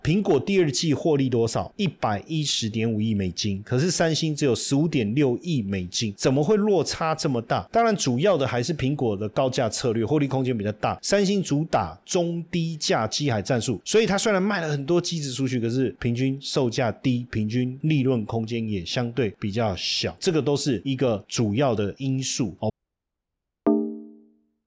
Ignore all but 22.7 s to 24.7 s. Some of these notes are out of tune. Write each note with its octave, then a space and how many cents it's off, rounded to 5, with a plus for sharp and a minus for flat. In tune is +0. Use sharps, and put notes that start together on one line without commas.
A3 +35 D4 +45 G4 +45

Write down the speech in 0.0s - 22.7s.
苹果第二季获利多少？一百一十点五亿美金，可是三星只有十五点六亿美金，怎么会落差这么大？当然，主要的还是苹果的高价策略，获利空间比较大。三星主打中低价机海战术。所以它虽然卖了很多机子出去，可是平均售价低，平均利润空间也相对比较小，这个都是一个主要的因素哦。